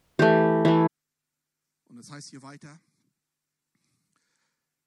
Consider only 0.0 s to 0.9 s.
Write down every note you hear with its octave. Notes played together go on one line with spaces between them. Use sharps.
E3 A3 G4
E3 A3 E4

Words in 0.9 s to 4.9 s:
Und das heißt hier weiter,